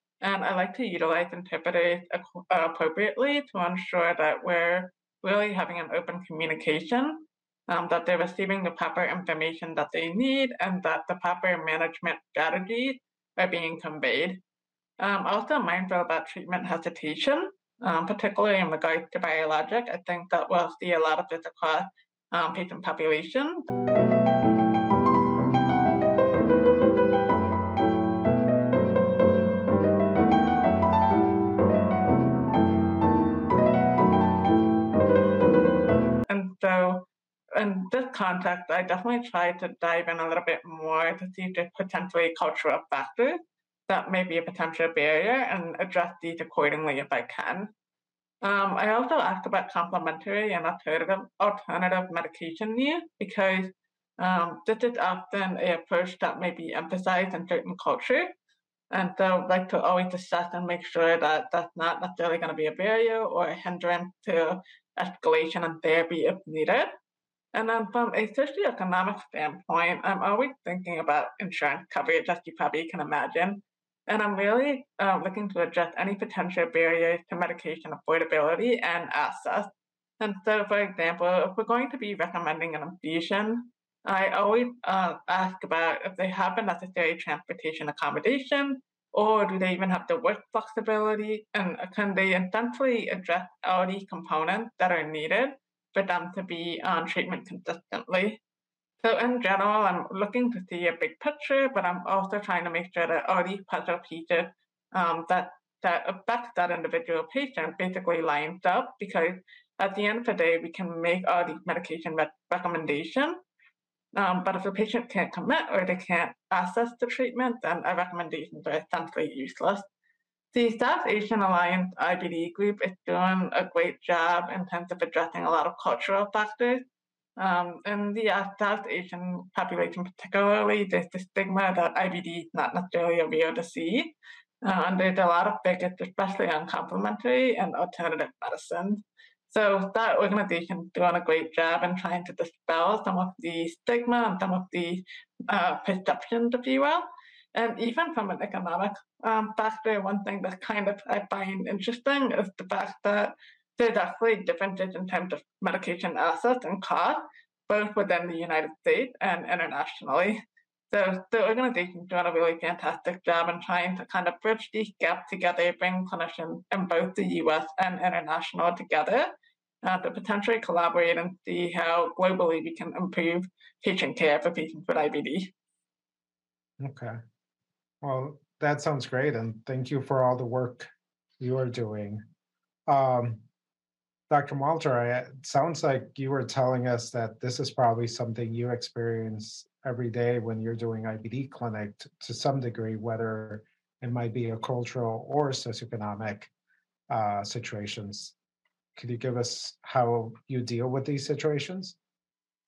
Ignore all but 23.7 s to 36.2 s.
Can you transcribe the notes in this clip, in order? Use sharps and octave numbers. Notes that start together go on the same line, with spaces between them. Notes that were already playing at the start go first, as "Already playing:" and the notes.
Already playing: B2 G3 F#5
D#5
B2 F#3 A3 E5
E5
G5
A2 F#3 A3 G5
G5
G5
E2 B2 G3 B5
C6
B5
E2 C3 E3 G3
G5
F#5
A2 G3 E5
D#5
C5
E2 D#3 A3 C5
B4
B4
A2 E3 G3 C5
B4
G5
F#2 F#3 A3 B5
B5
A2 F#3 A3 G5
B2 A3 E5
D#5
G2 F#3 A3 C5
C5
G2 F#3 A3 C5
G2 D#3 G3 C5
D#5
E5
E2 D#3 A3 F#5
G5
F#5
F#2 F#3 A3 E5
B5
A5
G5
A2 G3 F#5
G2 F#3 A3 C5
D#5
E5
F#5
E2 C3 F#3 A3
A5
F#2 E3 A3 G5
E2 D#3 A3 A5
B2 F#3 A3 B5
D#5
E5
F#5
F#2 D#3 F#3 A3 B5
G5
A5
A2 E3 A3 G5
G2 D#3 G3 D#5
C5
B4
C5
E2 D#3 F#3 A3 B4
B4
C5
E2 B2 A3 E5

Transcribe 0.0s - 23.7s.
And I like to utilize interpreters appropriately to ensure that we're really having an open communication um, that they're receiving the proper information that they need and that the proper management strategies are being conveyed. Um, also mindful about treatment hesitation, um, particularly in regards to biologic. I think that we'll see a lot of this across um, patient populations.